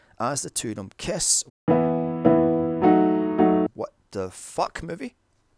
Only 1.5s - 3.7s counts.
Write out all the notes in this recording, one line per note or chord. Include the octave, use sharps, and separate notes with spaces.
E3 B3 E4
E3 B3 E4
F#3 A3 D#4 F#4
F#3 A3 D#4 F#4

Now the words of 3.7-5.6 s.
What the fuck movie?